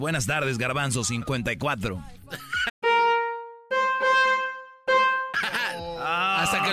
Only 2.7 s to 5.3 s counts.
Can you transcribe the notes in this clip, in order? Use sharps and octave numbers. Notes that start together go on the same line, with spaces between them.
A#4
C5
C5
C5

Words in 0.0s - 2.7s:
Buenas tardes, Garbanzo, 54.